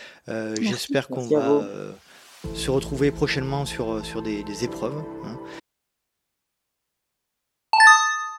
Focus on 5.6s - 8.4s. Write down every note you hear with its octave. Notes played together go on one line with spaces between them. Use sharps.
A5
A6
D#6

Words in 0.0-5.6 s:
Euh, J'espère qu'on va se retrouver prochainement sur, sur des, des épreuves, hein,